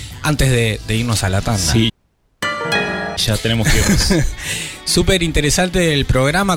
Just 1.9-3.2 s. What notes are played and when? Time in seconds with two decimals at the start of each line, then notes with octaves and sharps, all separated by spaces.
2.42 D5 F6 B6
2.61 E3 A#4
2.72 E1 B1 G#5 A#6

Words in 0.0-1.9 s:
Antes de, de irnos a la tanda. Sí,